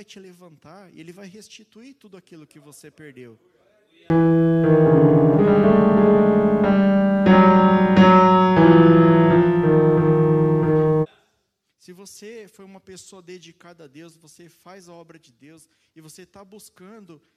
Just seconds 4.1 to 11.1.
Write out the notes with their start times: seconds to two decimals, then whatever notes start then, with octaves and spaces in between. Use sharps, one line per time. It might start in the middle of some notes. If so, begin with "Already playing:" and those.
Already playing: E3
4.64 D#3
4.86 C#3
4.97 D3
5.31 G3
5.39 G#3
5.47 G3
5.64 A3
5.97 G#3
6.64 G3
7.26 F#3
7.30 G3
7.97 F#3
8.56 E3
8.63 F3
9.30 F3
9.63 D#3
9.97 D#3
10.63 D#3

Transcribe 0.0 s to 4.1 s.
te levantar e ele vai restituir tudo aquilo que você perdeu.